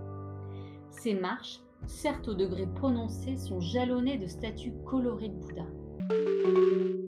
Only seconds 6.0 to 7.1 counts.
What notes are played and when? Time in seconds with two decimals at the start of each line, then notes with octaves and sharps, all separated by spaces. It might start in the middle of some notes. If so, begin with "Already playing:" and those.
Already playing: F#3
6.10 A4
6.18 D4
6.26 G4
6.39 G4
6.45 F#3 F#4
6.56 F#4
6.62 G4
6.71 F#3
6.80 F#4